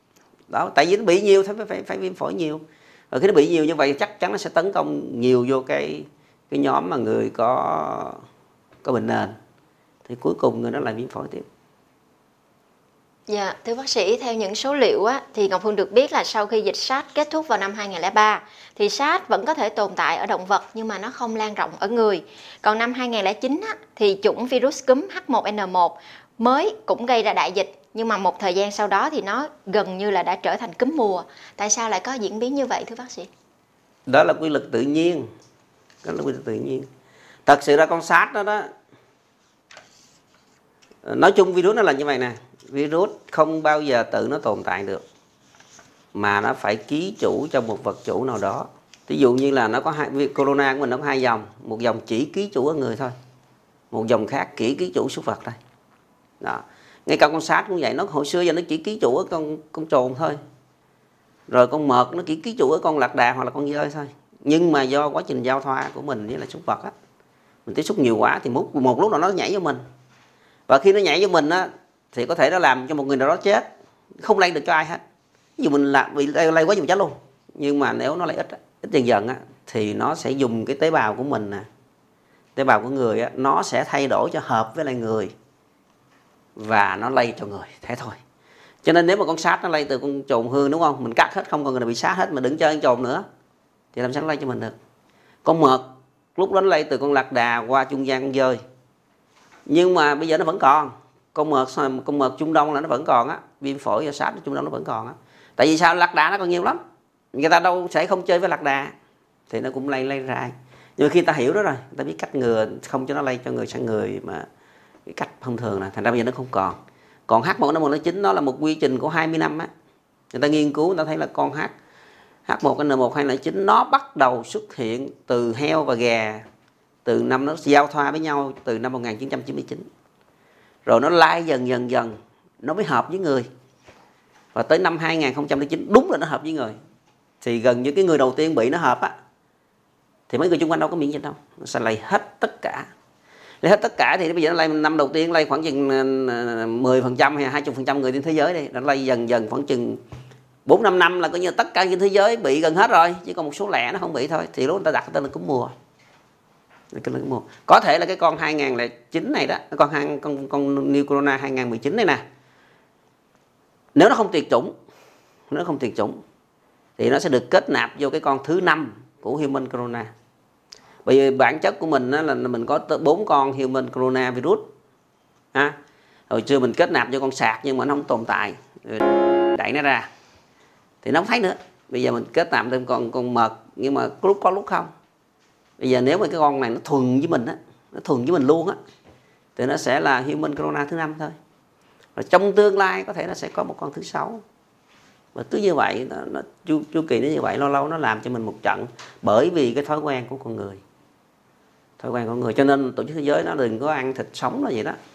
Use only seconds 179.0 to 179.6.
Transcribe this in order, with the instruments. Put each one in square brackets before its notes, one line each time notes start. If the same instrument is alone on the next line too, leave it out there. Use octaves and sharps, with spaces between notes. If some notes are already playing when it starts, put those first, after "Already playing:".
Already playing: [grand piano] G#3 C#4 E4 G#4 C5 [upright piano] F4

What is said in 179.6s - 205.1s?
đẩy nó ra. Thì nó không thấy nữa. Bây giờ mình kết nạp thêm con con mật, nhưng mà có lúc có lúc không bây giờ nếu mà cái con này nó thuần với mình á nó thuần với mình luôn á thì nó sẽ là human corona thứ năm thôi. Và trong tương lai có thể nó sẽ có một con thứ sáu. Và cứ như vậy nó, nó chu, chu kỳ nó như vậy lâu lâu nó làm cho mình một trận bởi vì cái thói quen của con người. Thói quen của người. Cho nên tổ chức thế giới nó đừng có ăn thịt sống là vậy đó.